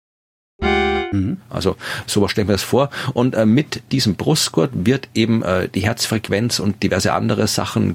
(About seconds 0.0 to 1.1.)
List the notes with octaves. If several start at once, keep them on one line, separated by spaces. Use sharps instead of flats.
D2 G#3 F4 G4 F#5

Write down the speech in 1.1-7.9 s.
Mhm. Also sowas stelle ich mir das vor. Und äh, mit diesem Brustgurt wird eben äh, die Herzfrequenz und diverse diverse andere Sachen